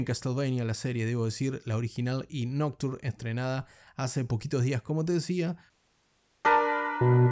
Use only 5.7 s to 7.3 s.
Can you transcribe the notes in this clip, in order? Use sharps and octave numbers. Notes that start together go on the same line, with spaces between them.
D4 A#4 B4
B2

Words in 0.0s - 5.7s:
Castlevania, la serie, debo decir, la original y Nocturne estrenada hace poquitos días, como te decía,